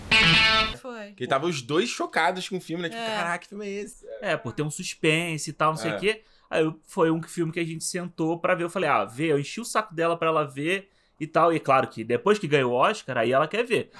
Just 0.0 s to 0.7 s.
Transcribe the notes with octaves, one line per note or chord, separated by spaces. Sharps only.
A3
E3
A3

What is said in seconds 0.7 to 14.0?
Foi. Que tava os dois chocados com o filme, né? Tipo, é. caraca, que filme é esse? É, por ter um suspense e tal, não sei o é. quê. Aí foi um filme que a gente sentou pra ver. Eu falei, ah, vê, eu enchi o saco dela pra ela ver e tal. E claro que depois que ganhou o Oscar, aí ela quer ver.